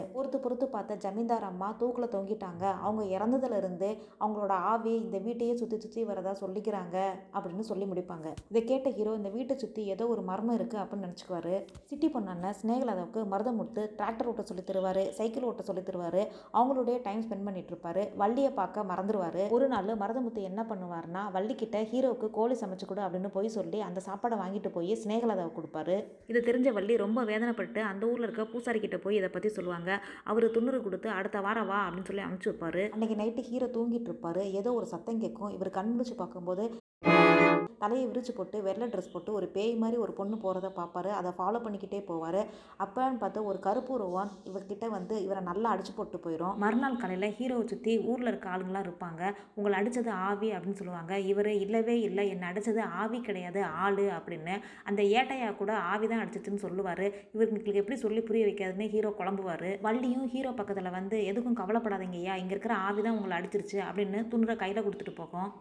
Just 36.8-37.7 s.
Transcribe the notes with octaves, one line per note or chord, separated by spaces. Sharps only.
E3 F3 D4 G#4